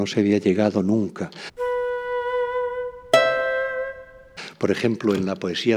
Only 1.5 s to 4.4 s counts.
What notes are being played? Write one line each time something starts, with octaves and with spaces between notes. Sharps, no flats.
B4
C5 E5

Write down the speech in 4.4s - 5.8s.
Por ejemplo, en la poesía